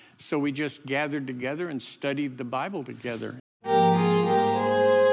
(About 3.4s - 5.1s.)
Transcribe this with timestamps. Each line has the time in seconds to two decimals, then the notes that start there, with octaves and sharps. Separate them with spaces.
3.65 G#2 F3 A#3 G4 A#4
3.95 F4 G#4
4.26 G#2 G3 A#3 G4 A#4
4.56 G#4 C5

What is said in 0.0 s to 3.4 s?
So we just gathered together and studied the Bible together.